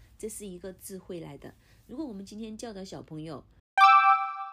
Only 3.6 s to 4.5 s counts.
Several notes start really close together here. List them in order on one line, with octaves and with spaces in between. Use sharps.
G5 D6 E6